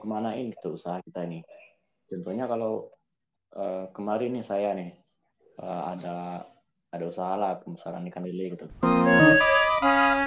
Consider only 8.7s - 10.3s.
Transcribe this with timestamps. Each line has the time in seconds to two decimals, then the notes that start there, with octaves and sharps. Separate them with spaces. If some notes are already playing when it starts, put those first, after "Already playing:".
8.83 F3 A#3 C4 D#6
9.04 C#5
9.19 D3 D#3 D#4
9.40 D#5 B5 D6
9.82 C#4 F5 B5 D#6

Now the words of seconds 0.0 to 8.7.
kemanain gitu usaha kita ini? Contohnya kalau uh, kemarin nih saya nih uh, ada ada usaha lah pemasaran ikan lele gitu